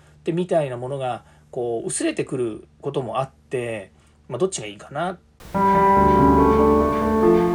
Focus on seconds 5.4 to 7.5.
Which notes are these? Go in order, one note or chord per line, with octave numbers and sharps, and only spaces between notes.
G3
G3
D2
C#3
A3
D4
A3
A3
F3